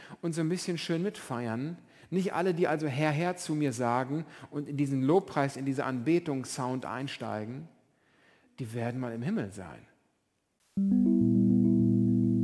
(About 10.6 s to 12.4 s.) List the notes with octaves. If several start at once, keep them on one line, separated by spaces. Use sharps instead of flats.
G3
B3
E4
A#2
G3
B3
E4
A#2
G3
B3
E4